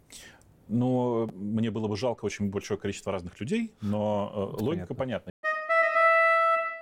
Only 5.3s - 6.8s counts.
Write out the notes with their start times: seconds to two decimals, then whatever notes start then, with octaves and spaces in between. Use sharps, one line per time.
5.44 D#5
5.69 E5
5.82 D#5
5.94 E5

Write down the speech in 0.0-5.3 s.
Ну, мне было бы жалко очень большое количество разных людей, но э, логика понятна.